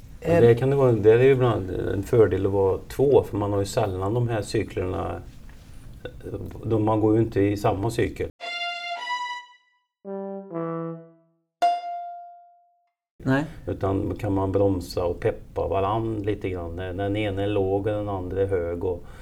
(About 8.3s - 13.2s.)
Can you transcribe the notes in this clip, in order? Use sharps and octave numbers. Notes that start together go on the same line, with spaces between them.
F5
B5
G3
E3
F5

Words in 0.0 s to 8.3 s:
eh, det, kan det, vara, det är ju ibland en fördel att vara två för man har ju sällan de här cyklerna de, man går ju inte i samma cykel.